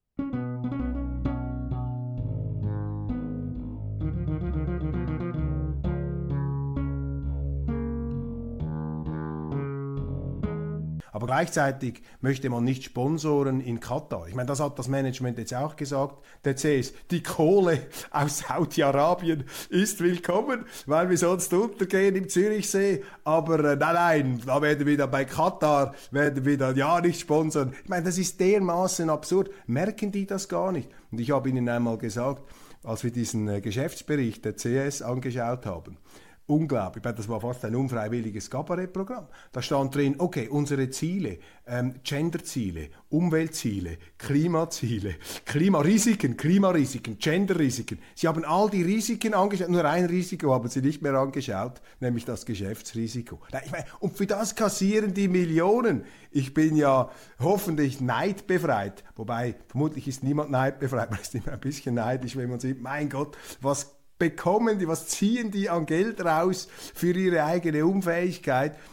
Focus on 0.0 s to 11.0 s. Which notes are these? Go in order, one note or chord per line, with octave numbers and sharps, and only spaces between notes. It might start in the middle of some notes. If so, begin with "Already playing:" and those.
C#4
B2 B3
B3
C#4
B1 B3
C#4
B2 C#4
B2
G#1
G#2
G#1 B3
G#1
C#2 D#3
F3
D#3
F3
C#2
D#3
F3
D#3
B2 F3
D#3
F3
C#2 D#3
C#2 F3
C#3
C#2 C#4
C#2
C#3 A#3
F1
D#2
D#2
C#3
F1
D#2 G#3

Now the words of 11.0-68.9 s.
Aber gleichzeitig möchte man nicht sponsoren in Katar. Ich meine, das hat das Management jetzt auch gesagt, der CS. Die Kohle aus Saudi-Arabien ist willkommen, weil wir sonst untergehen im Zürichsee. Aber äh, nein, nein, da werden wir dann bei Katar, werden wir dann ja nicht sponsern. Ich meine, das ist dermaßen absurd. Merken die das gar nicht? Und ich habe Ihnen einmal gesagt, als wir diesen äh, Geschäftsbericht der CS angeschaut haben, unglaublich. Das war fast ein unfreiwilliges Kabarettprogramm. Da stand drin, okay, unsere Ziele, ähm, Genderziele, Umweltziele, Klimaziele, Klimarisiken, Klimarisiken, Genderrisiken. Sie haben all die Risiken angeschaut, nur ein Risiko haben sie nicht mehr angeschaut, nämlich das Geschäftsrisiko. Und für das kassieren die Millionen. Ich bin ja hoffentlich neidbefreit, wobei vermutlich ist niemand neidbefreit, man ist immer ein bisschen neidisch, wenn man sieht, mein Gott, was bekommen die, was ziehen die an Geld raus für ihre eigene Unfähigkeit?